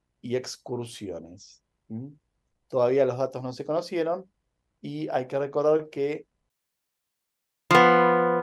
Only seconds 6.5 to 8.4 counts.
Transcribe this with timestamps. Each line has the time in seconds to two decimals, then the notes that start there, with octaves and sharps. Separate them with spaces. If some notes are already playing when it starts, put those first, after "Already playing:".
7.71 F3 B3